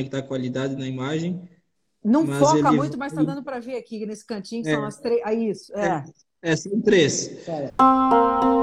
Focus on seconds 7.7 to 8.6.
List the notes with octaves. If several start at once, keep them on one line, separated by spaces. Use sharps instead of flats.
C4
A#3
C4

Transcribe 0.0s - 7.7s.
que está a qualidade na imagem. Não mas foca ele... muito, mas está dando para ver aqui nesse cantinho que é. são as três. Ah, isso. É. é. é são três.